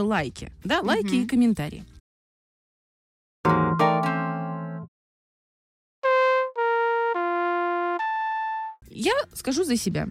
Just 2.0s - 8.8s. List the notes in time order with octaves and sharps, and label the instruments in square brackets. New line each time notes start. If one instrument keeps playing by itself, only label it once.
[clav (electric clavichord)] D#2 G#2 F#3 [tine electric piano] E3 C6 F6 [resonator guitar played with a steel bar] G#3 A#3
[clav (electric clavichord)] A3 [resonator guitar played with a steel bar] D#4 A#4 D5 [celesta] G5 D6
[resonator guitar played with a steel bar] C4 C#4
[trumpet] C5
A#4
F4
A5